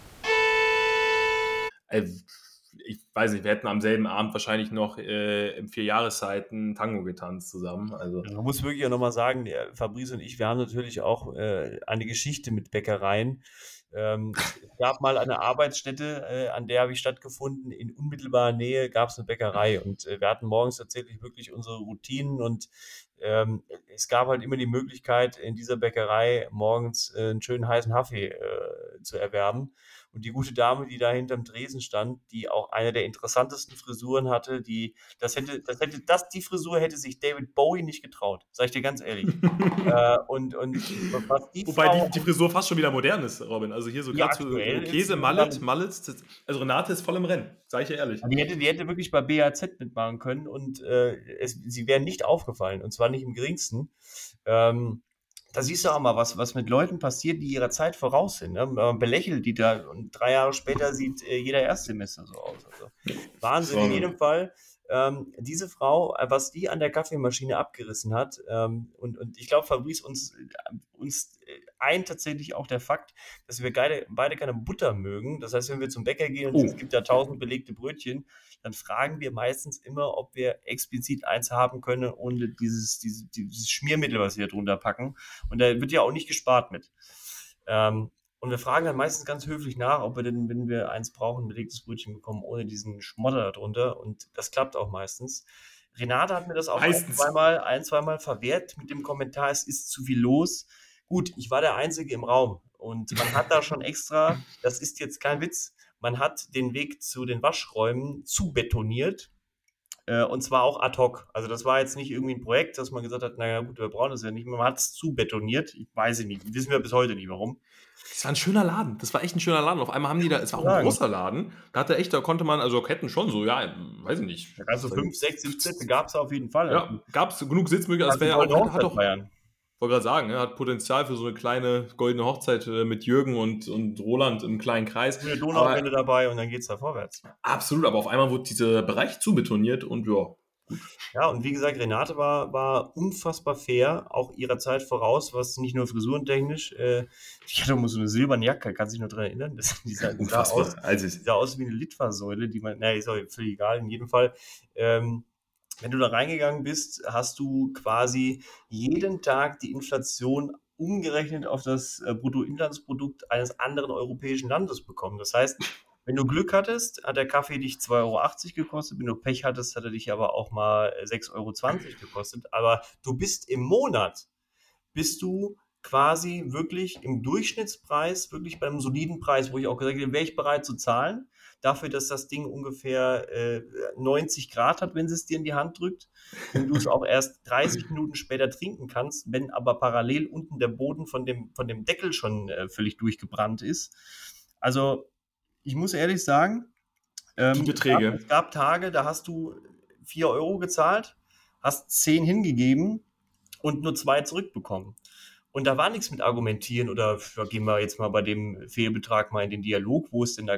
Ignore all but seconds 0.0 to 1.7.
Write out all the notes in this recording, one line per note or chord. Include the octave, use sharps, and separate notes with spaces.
A4 B4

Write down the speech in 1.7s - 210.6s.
äh, ich weiß nicht, wir hätten am selben Abend wahrscheinlich noch äh, in vier Jahreszeiten Tango getanzt zusammen. Also. Man muss wirklich auch nochmal sagen, Fabrice und ich, wir haben natürlich auch äh, eine Geschichte mit Bäckereien. Ähm, es gab mal eine Arbeitsstätte, äh, an der habe ich stattgefunden. In unmittelbarer Nähe gab es eine Bäckerei und äh, wir hatten morgens tatsächlich wirklich unsere Routinen und ähm, es gab halt immer die Möglichkeit, in dieser Bäckerei morgens äh, einen schönen heißen Kaffee äh, zu erwerben. Und die gute Dame, die da hinterm Tresen stand, die auch eine der interessantesten Frisuren hatte, die, das hätte, das hätte, das, die Frisur hätte sich David Bowie nicht getraut, sag ich dir ganz ehrlich. äh, und, und was die Wobei Frau, die, die, Frisur fast schon wieder modern ist, Robin. Also hier so ja, so Käse, Mallet, Mallet, also Renate ist voll im Rennen, sag ich dir ehrlich. Die hätte, die hätte wirklich bei BAZ mitmachen können und äh, es, sie wäre nicht aufgefallen und zwar nicht im geringsten. Ähm, da siehst du auch mal, was, was mit Leuten passiert, die ihrer Zeit voraus sind. Ne? Man belächelt die da und drei Jahre später sieht äh, jeder Erstsemester so aus. Also, Wahnsinn so. in jedem Fall. Ähm, diese Frau, äh, was die an der Kaffeemaschine abgerissen hat, ähm, und, und ich glaube, Fabrice, uns, äh, uns eint tatsächlich auch der Fakt, dass wir beide, beide keine Butter mögen. Das heißt, wenn wir zum Bäcker gehen und oh. es gibt da tausend belegte Brötchen, dann fragen wir meistens immer, ob wir explizit eins haben können, ohne dieses, dieses, dieses Schmiermittel, was wir drunter packen. Und da wird ja auch nicht gespart mit. Ähm, und wir fragen dann meistens ganz höflich nach, ob wir denn, wenn wir eins brauchen, ein belegtes Brötchen bekommen, ohne diesen Schmodder darunter. Und das klappt auch meistens. Renate hat mir das auch ein, zweimal, ein, zweimal verwehrt mit dem Kommentar, es ist zu viel los. Gut, ich war der Einzige im Raum und man hat da schon extra, das ist jetzt kein Witz, man hat den Weg zu den Waschräumen zu betoniert. Äh, und zwar auch ad hoc. Also das war jetzt nicht irgendwie ein Projekt, dass man gesagt hat, naja gut, wir brauchen das ja nicht mehr. Man hat es zu betoniert. Ich weiß nicht. Wissen wir bis heute nicht, warum. Das war ein schöner Laden. Das war echt ein schöner Laden. Auf einmal haben die da, es war auch ein großer Laden. Da hatte echt, da konnte man, also Ketten schon so, ja, weiß ich nicht. Also fünf, sechs Sitze gab es auf jeden Fall. Ja, gab es genug Sitzmöglichkeiten. Das wäre auch, hat doch, wollte gerade sagen, er hat Potenzial für so eine kleine goldene Hochzeit äh, mit Jürgen und, und Roland im kleinen Kreis. Eine Donauwelle dabei und dann geht's da vorwärts. Absolut, aber auf einmal wurde dieser Bereich zubetoniert und ja, gut. Ja, und wie gesagt, Renate war, war unfassbar fair, auch ihrer Zeit voraus, was nicht nur frisurentechnisch, äh, ich hatte immer so eine silberne Jacke, kann sich nur dran erinnern, das, die sah, sah, aus, also sah aus wie eine Litfaßsäule, die man, naja, ist auch völlig egal, in jedem Fall, ähm, wenn du da reingegangen bist, hast du quasi jeden Tag die Inflation umgerechnet auf das äh, Bruttoinlandsprodukt eines anderen europäischen Landes bekommen. Das heißt, wenn du Glück hattest, hat der Kaffee dich 2,80 Euro gekostet. Wenn du Pech hattest, hat er dich aber auch mal 6,20 Euro gekostet. Aber du bist im Monat, bist du quasi wirklich im Durchschnittspreis, wirklich beim soliden Preis, wo ich auch gesagt habe, wäre ich bereit zu zahlen, dafür, dass das Ding ungefähr äh, 90 Grad hat, wenn es dir in die Hand drückt und du es auch erst 30 Minuten später trinken kannst, wenn aber parallel unten der Boden von dem, von dem Deckel schon äh, völlig durchgebrannt ist. Also ich muss ehrlich sagen, ähm, die Beträge. Es gab, Tage, da hast du 4 Euro gezahlt, hast 10 hingegeben und nur 2 zurückbekommen. Und da war nichts mit argumentieren oder gehen wir jetzt mal bei dem Fehlbetrag mal in den Dialog, wo es denn da